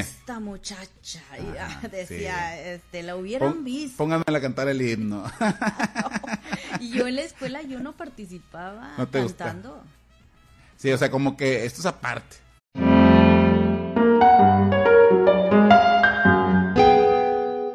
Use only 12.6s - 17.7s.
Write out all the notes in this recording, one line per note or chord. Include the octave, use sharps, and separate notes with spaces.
F2 G3 A3
A#3
F#5
G2
C#5
A#4
F#3
D5
G#3
F5
G6
F#2
B3 G#4 G5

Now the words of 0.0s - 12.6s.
esta muchacha. Y ah, decía, sí. este, la hubieran Pon- visto. Pónganmela a cantar el himno. Y yo en la escuela yo no participaba ¿No te gusta? cantando. sí, o sea, como que esto es aparte.